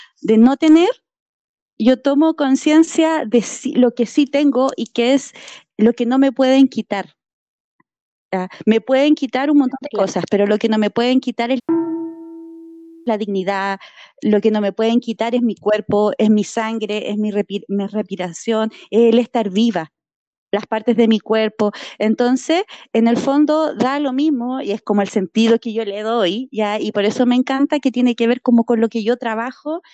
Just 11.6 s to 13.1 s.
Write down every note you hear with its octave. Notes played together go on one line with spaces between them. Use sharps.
E4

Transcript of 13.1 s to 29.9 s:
la dignidad, lo que no me pueden quitar es mi cuerpo, es mi sangre, es mi, mi respiración, es el estar viva las partes de mi cuerpo. Entonces, en el fondo da lo mismo y es como el sentido que yo le doy, ¿ya? Y por eso me encanta que tiene que ver como con lo que yo trabajo